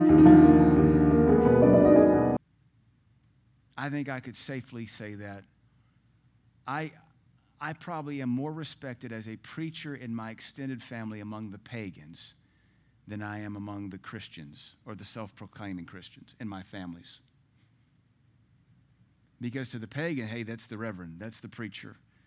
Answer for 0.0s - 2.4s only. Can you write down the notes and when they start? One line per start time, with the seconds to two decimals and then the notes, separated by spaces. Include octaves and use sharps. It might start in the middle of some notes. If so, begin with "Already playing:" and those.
Already playing: F3 D#4
0.09 D#2
0.18 D#4
0.25 D3 F3 F4
0.43 A#3
0.59 F3
0.76 D#2
0.94 D3
1.11 A#3
1.27 G#3 B3 G#4
1.45 B2 B3 B4
1.62 F#3 D4 D5
1.74 D4 D5
1.79 B2
1.85 D#4 D#5
1.96 B3 G#4 G#5
2.13 B2